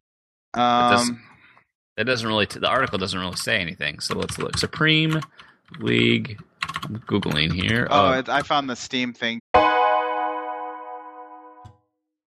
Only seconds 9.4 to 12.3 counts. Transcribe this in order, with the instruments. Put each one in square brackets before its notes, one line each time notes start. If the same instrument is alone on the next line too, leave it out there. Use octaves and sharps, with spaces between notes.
[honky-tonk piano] D#4 B4 F#5 G#5 C6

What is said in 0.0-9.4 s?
um That doesn't really. the article doesn't really say anything. So let's look. Supreme League. I'm googling here. Oh, Uh, I found the Steam thing.